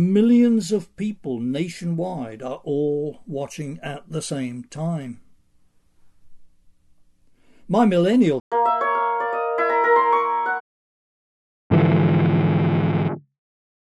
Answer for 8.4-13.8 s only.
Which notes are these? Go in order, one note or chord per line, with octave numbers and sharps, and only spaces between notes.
A#3
E5
C#5
F5
D5
D#5
E4
A#5
A#4
C6
C#6
F#5
G#2 D3 E3 F3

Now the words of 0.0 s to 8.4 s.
millions of people nationwide are all watching at the same time. My millennial